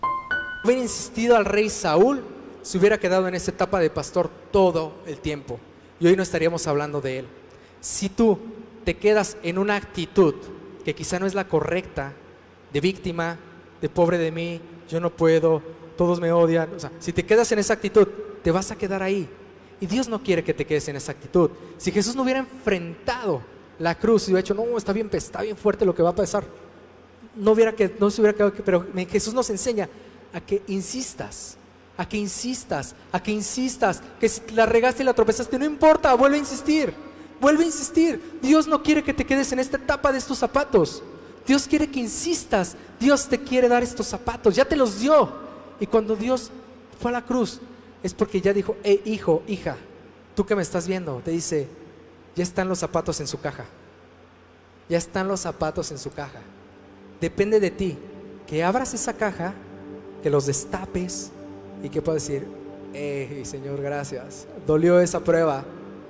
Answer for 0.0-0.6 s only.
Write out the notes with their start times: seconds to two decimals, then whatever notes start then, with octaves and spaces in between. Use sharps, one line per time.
0.03 C6
0.31 F#6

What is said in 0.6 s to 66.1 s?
hubiera insistido al rey Saúl, se hubiera quedado en esa etapa de pastor todo el tiempo. Y hoy no estaríamos hablando de él. Si tú te quedas en una actitud que quizá no es la correcta, de víctima, de pobre de mí, yo no puedo, todos me odian. O sea, si te quedas en esa actitud, te vas a quedar ahí. Y Dios no quiere que te quedes en esa actitud. Si Jesús no hubiera enfrentado la cruz y hubiera dicho, no, está bien, está bien fuerte lo que va a pasar, no hubiera que, no se hubiera quedado, pero Jesús nos enseña a que insistas, a que insistas, a que insistas, que si la regaste y la tropezaste, no importa, vuelve a insistir, vuelve a insistir. Dios no quiere que te quedes en esta etapa de estos zapatos. Dios quiere que insistas, Dios te quiere dar estos zapatos, ya te los dio. Y cuando Dios fue a la cruz, es porque ya dijo, eh, hijo, hija, tú que me estás viendo, te dice, ya están los zapatos en su caja. Ya están los zapatos en su caja. depende de ti que abras esa caja, que los destapes y que puedas decir, eh, Señor, gracias. Dolió esa prueba,